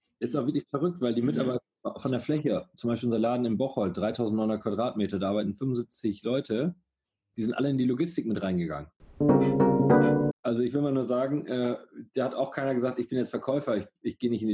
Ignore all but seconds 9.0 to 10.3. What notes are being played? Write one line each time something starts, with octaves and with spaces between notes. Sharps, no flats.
D3
C#3 G3 C4 F4 A#4
G3 C4 F4 A#4
C#3
D3 A#3 D4 F#4 B4